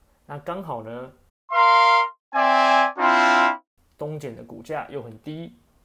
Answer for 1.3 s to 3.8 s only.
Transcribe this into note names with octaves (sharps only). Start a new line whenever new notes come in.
A#4 F5 C6
C4 D5 E5 G#5
C4 D4 E4 F4 F5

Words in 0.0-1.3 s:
那刚好呢，